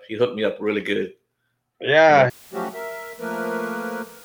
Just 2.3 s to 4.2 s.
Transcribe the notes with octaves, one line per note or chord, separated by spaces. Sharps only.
F3 F#3 A3 C#4 F#4 G4
A#4 E5
F3 A3 A#3 A#4 B4